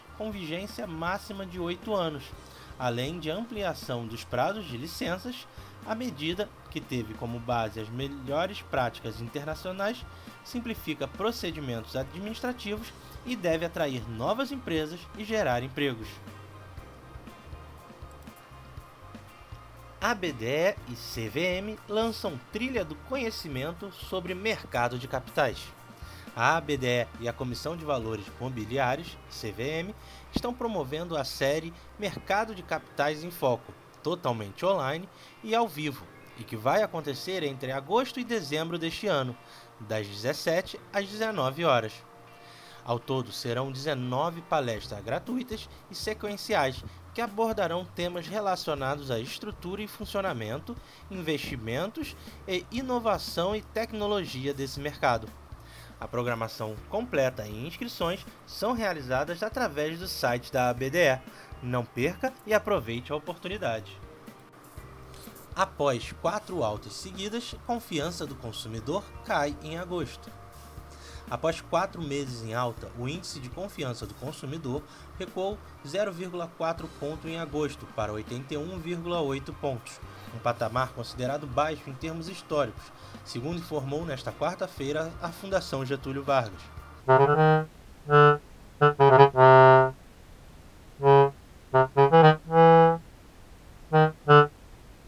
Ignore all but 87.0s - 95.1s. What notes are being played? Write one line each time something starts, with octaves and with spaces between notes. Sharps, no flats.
C3
C#3
D3
D#3
D3
D3
C#3
C3
C#3
C3
C#3
C3
C#3
E3
D#3
E3
D#3
D3